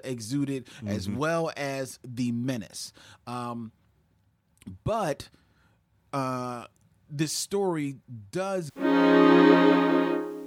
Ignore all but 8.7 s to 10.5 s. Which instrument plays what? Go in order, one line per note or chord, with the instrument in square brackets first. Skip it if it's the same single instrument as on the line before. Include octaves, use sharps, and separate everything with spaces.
[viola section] F3 C#4 D#4 G#4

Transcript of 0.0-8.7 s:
exuded, as well as the menace. Um, but uh, this story does